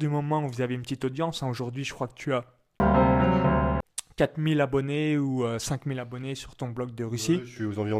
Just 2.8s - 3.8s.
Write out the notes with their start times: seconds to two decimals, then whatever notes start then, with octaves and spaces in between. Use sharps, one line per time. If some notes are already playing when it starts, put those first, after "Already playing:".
Already playing: D2 F#3 G3 A#3
2.94 C3
3.20 F#3
3.44 D2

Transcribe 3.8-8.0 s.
4000 abonnés ou 5000 euh, abonnés sur ton blog de Russie Je suis aux environs